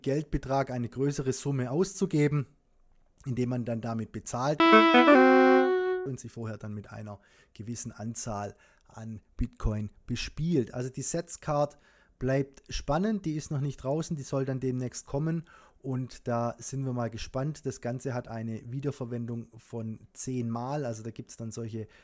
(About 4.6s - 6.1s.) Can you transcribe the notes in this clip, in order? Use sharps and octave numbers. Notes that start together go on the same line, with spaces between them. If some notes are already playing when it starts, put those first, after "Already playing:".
Already playing: E4
A3
B3
D4
C4 F#4